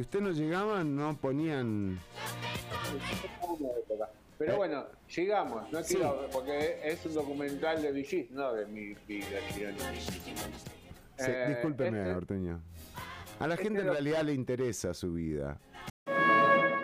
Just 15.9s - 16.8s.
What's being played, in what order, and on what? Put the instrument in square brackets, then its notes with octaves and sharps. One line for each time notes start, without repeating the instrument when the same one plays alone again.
[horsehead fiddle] C#5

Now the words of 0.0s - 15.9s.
usted no llegaba, no ponían... Pero bueno, llegamos, no Sí. quiero, porque es un documental de Villis, no de mi vida. Sí, Eh, discúlpeme, este- Ortuño. A la este gente en realidad le interesa su vida.